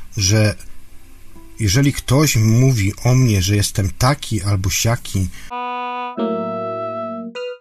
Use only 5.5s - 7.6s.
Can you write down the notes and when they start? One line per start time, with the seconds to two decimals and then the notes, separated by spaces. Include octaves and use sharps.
5.51 B3
6.17 A2 F#3 A#3 E5
7.35 B4 D#6 F6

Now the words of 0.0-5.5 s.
że jeżeli ktoś mówi o mnie, że jestem taki albo siaki,